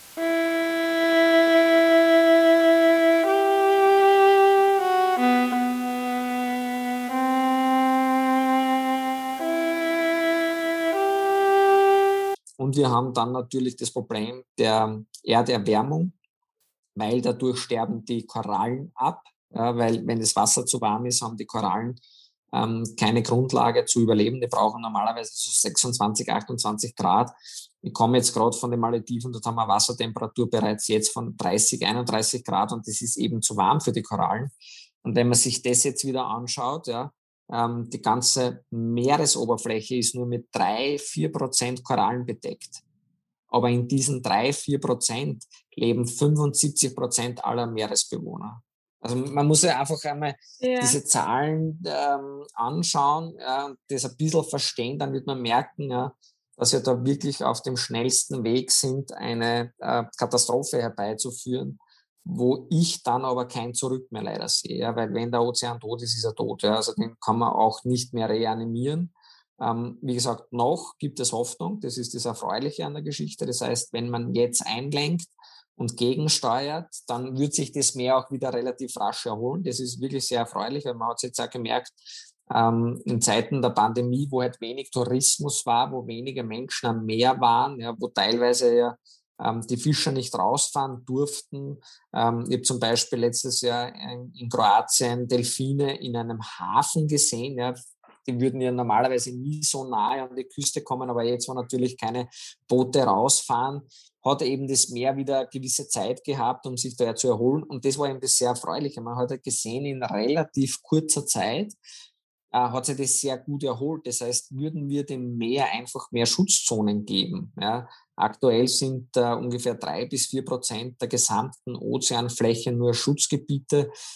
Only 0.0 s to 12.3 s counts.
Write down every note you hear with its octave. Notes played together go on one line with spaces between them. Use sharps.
E4
G4
F#4
B3
B3
C4
E4
G4